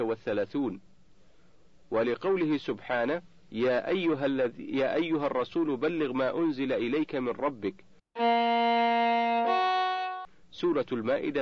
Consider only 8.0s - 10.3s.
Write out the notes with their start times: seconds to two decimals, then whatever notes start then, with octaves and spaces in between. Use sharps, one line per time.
8.17 A#3
9.47 F#4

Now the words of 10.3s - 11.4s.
سورة المائدة